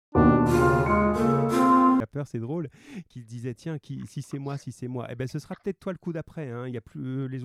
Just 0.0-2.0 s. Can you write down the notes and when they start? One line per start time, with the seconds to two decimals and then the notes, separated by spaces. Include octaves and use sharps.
0.15 D#2 B2 D4 D6
0.48 C#3 F4
0.86 G#3 C#7
1.16 C#3 A#3 A4
1.51 C4 F4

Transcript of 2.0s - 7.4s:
a peur, c'est drôle. Qui disait tiens, qui, si c'est moi, si c'est moi. Eh ben ce sera peut-être toi le coup d'après. hein. Il y a plus, euh, les